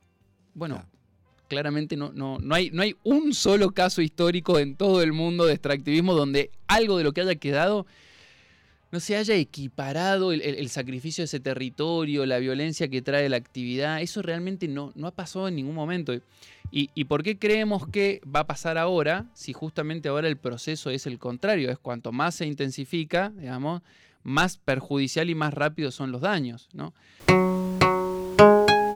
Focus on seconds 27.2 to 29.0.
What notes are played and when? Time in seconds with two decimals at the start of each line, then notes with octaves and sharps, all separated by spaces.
27.28 F#3
27.81 F#3
28.39 G#3
28.68 G#5